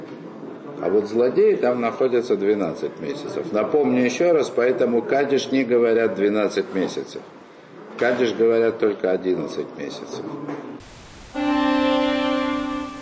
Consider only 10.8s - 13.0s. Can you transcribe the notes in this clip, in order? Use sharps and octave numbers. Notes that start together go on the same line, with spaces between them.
C4 D4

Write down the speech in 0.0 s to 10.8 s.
А вот злодеи там находятся 12 месяцев. Напомню еще раз, поэтому Кадиш не говорят 12 месяцев. Кадиш говорят только 11 месяцев.